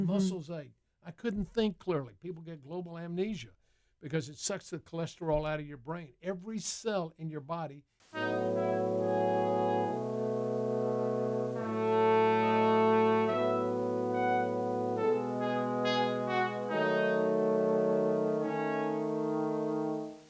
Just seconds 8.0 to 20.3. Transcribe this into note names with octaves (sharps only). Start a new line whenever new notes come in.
A2 F#3 B3 D#4
E4
G#4
B2 A3
A2 F#3 A3
D#5
A2 F#3 B3 E5
F#5
B2 G#3 B3 A4
G#4
G#4
F#4
D#3 F#3 A3 D#4
D#3 A3 C#4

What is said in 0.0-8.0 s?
muscles ached. I couldn't think clearly. People get global amnesia because it sucks the cholesterol out of your brain. Every cell in your body